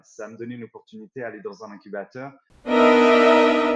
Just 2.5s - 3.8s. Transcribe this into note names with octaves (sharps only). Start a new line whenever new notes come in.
B3 D4 D#4 A#4 D#5 E5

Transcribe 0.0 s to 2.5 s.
ça me donnait une opportunité à aller dans un incubateur